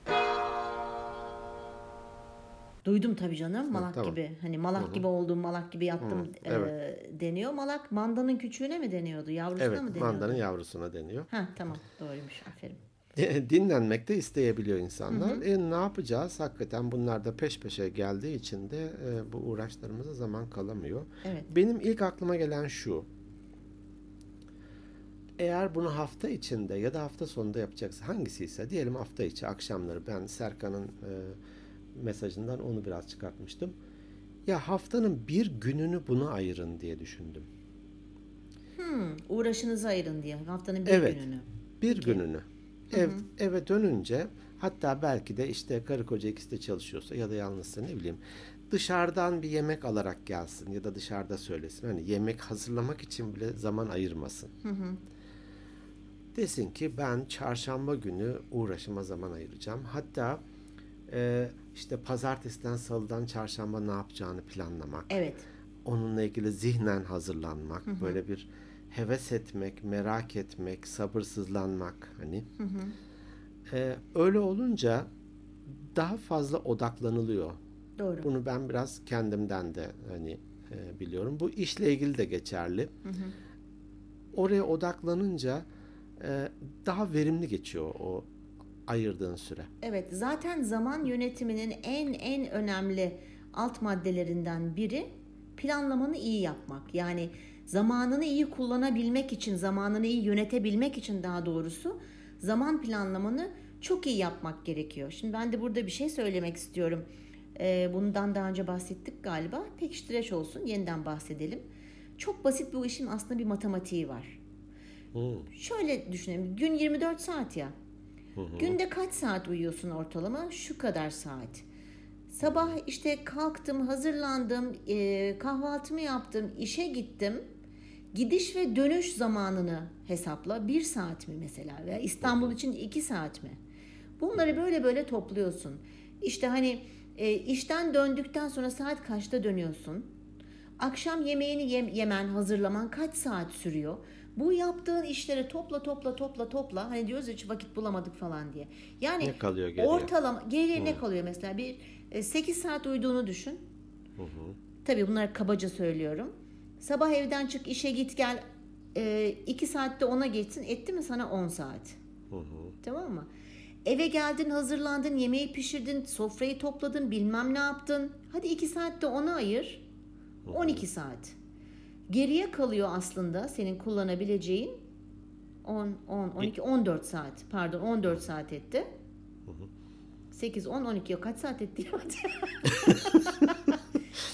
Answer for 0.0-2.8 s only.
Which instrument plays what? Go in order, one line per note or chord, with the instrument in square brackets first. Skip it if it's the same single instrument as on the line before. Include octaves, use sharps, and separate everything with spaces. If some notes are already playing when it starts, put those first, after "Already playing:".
[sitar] A#2 A#3 G#4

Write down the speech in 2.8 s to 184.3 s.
Duydum tabii canım malak ha, tamam. gibi. Hani malak Hı-hı. gibi oldum malak gibi yattım Hı, evet. e, deniyor. Malak mandanın küçüğüne mi deniyordu yavrusuna evet, mı deniyordu? Evet mandanın yavrusuna deniyor. Ha tamam doğruymuş aferin. Dinlenmek de isteyebiliyor insanlar. Hı hı. E, ne yapacağız? Hakikaten bunlar da peş peşe geldiği için de e, bu uğraşlarımıza zaman kalamıyor. Evet. Benim ilk aklıma gelen şu eğer bunu hafta içinde ya da hafta sonunda yapacaksa hangisi ise diyelim hafta içi akşamları ben Serkan'ın e, mesajından onu biraz çıkartmıştım. Ya haftanın bir gününü buna ayırın diye düşündüm. Hmm, uğraşınızı ayırın diye haftanın bir evet, gününü. Bir Peki. gününü. Ev, hı hı. eve dönünce hatta belki de işte karı koca ikisi de çalışıyorsa ya da yalnızsa ne bileyim dışarıdan bir yemek alarak gelsin ya da dışarıda söylesin. Hani yemek hazırlamak için bile zaman ayırmasın. Hı hı. Desin ki ben çarşamba günü uğraşıma zaman ayıracağım. Hatta e, işte pazartesiden salıdan çarşamba ne yapacağını planlamak. Evet. Onunla ilgili zihnen hazırlanmak. Hı hı. Böyle bir heves etmek, merak etmek, sabırsızlanmak hani. Hı hı. E, öyle olunca daha fazla odaklanılıyor. Doğru. Bunu ben biraz kendimden de hani e, biliyorum. Bu işle ilgili de geçerli. Hı hı. Oraya odaklanınca e, daha verimli geçiyor o ayırdığın süre. Evet, zaten zaman yönetiminin en en önemli alt maddelerinden biri planlamanı iyi yapmak. Yani zamanını iyi kullanabilmek için, zamanını iyi yönetebilmek için daha doğrusu zaman planlamanı çok iyi yapmak gerekiyor. Şimdi ben de burada bir şey söylemek istiyorum. Ee, bundan daha önce bahsettik galiba. Pekiştireç olsun, yeniden bahsedelim. Çok basit bu işin aslında bir matematiği var. Hmm. Şöyle düşünelim. Gün 24 saat ya. Günde kaç saat uyuyorsun ortalama? Şu kadar saat. Sabah işte kalktım, hazırlandım, e, kahvaltımı yaptım, işe gittim. Gidiş ve dönüş zamanını hesapla. Bir saat mi mesela? Veya İstanbul için iki saat mi? Bunları böyle böyle topluyorsun. İşte hani e, işten döndükten sonra saat kaçta dönüyorsun? Akşam yemeğini yem, yemen, hazırlaman kaç saat sürüyor? Bu yaptığın işleri topla topla topla topla. Hani diyoruz hiç vakit bulamadık falan diye. Yani ne kalıyor geriye? Ortalama geriye Hı. ne kalıyor mesela? Bir 8 e, saat uyuduğunu düşün. Hı hı. Tabii bunları kabaca söylüyorum. Sabah evden çık işe git gel 2 e, saatte ona geçsin etti mi sana 10 saat. Hı hı. Tamam mı? Eve geldin hazırlandın yemeği pişirdin sofrayı topladın bilmem ne yaptın. Hadi 2 saatte ona ayır. 12 saat. Geriye kalıyor aslında senin kullanabileceğin 10, 10, 12, 14 saat. Pardon 14 saat etti. 8, 10, 12 yok. Kaç saat etti